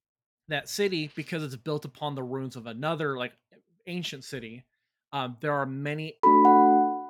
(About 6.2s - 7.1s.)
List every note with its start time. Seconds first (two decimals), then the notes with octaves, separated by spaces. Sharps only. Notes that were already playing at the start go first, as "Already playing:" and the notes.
6.23 A3 D4 F#4 A4 B5
6.45 F#5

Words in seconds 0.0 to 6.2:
that city because it's built upon the ruins of another like ancient city um, there are many